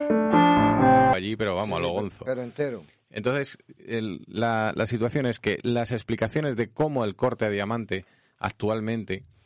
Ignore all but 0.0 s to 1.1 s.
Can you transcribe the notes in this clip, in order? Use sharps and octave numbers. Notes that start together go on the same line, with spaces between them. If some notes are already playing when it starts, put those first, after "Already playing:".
Already playing: D4
A3
F3 D4
A1
C3 C4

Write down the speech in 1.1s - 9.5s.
allí, pero vamos, Sí, a lo gonzo. Pero entero. Entonces, el- la, la situación es que las explicaciones de cómo el corte a diamante actualmente,